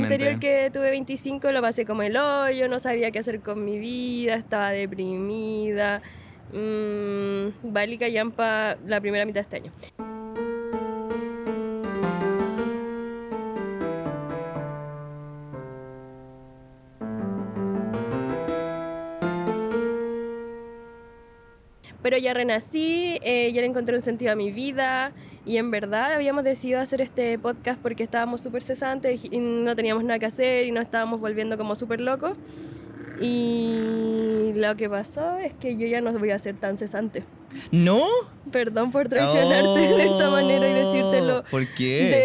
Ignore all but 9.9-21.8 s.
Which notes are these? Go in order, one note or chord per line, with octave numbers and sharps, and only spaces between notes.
A3 A4
A#3 A#4
A3 A4
A#3 A#4
A3 A4
G3 G4
G4
F3 F4
G3 G4
A3 A4
A#3 A#4
A3 A4
G3 G4
E3 E4
D3 D4
E3 E4
D3 D4
C3 C4
A2 A3
G2 G3
A2 A3
G2 G3
A2 A3
A#2 A#3
C3 C4
E3 E4
E3 E4
F3 F4
A3 A4
A#3 A#4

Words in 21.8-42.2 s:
Pero ya renací, eh, ya le encontré un sentido a mi vida y en verdad habíamos decidido hacer este podcast porque estábamos súper cesantes y no teníamos nada que hacer y nos estábamos volviendo como súper locos. Y lo que pasó es que yo ya no voy a ser tan cesante. ¿No? Perdón por traicionarte de esta manera y decírtelo Oh, ¿Por de qué?